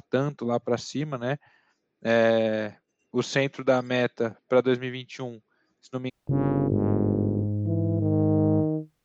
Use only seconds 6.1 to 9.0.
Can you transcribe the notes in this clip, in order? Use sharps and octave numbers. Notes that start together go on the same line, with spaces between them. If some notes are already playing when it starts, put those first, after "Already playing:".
G1 C#3
G#2
E3
D#3